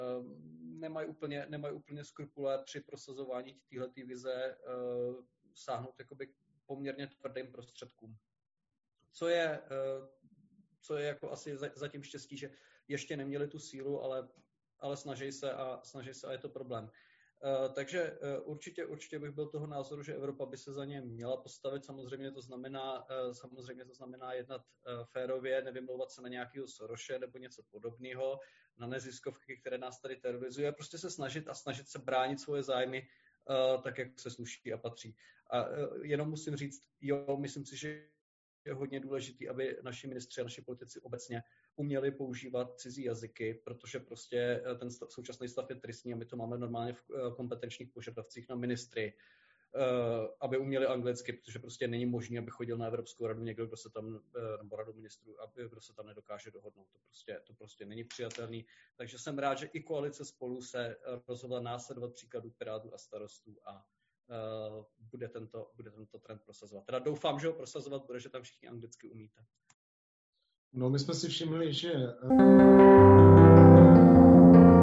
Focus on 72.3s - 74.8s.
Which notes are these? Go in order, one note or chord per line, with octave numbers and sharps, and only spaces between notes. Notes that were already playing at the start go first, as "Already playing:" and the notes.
Already playing: C4
G3
G3
G3
G2
E3
E3
C4
F3
A#3
F2
F2
A#3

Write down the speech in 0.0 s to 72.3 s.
nemají úplně, nemají úplně skrupule při prosazování téhle vize sáhnout jakoby poměrně tvrdým prostředkům co je, eh, co je jako asi zatím štěstí, že ještě neměli tu sílu, ale, ale snaží se a snaží se a je to problém. Uh, takže uh, určitě, určitě bych byl toho názoru, že Evropa by se za ně měla postavit. Samozřejmě to znamená, samozřejmě to znamená jednat férově, nevymlouvat se na nějakého Soroše nebo něco podobného, na neziskovky, které nás tady terorizují, prostě se snažit a snažit se bránit svoje zájmy tak, jak se sluší a patří. A jenom musím říct, jo, myslím si, že je hodně důležitý, aby naši ministři a naši politici obecně uměli používat cizí jazyky, protože prostě eh, ten stav, současný stav je tristní a my to máme normálně v eh, kompetenčních požadavcích na ministry, eh, aby uměli anglicky, protože prostě není možné, aby chodil na Evropskou radu někdo, kdo se tam, nebo radu ministrů, aby kdo se tam nedokáže dohodnout. To prostě, to prostě není přijatelný. Takže jsem rád, že i koalice spolu se rozhodla následovat příkladu Pirátů a starostů a uh, bude, tento, bude tento trend prosazovat. Teda doufám, že ho prosazovat bude, že tam všichni anglicky umíte. No, my jsme si všimli, že eh,